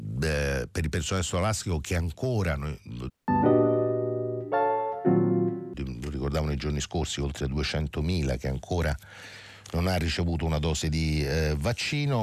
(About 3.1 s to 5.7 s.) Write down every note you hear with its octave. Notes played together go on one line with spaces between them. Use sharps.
D2 G2 B3 A5
A#2 D4 F#4 G4 B4 D#5
A4 C#5 F5 A5
A#2 D#3 F#3 C4 F4 F#4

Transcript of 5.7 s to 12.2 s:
ricordavamo nei giorni scorsi, oltre 200.000 che ancora non ha ricevuto una dose di eh, vaccino,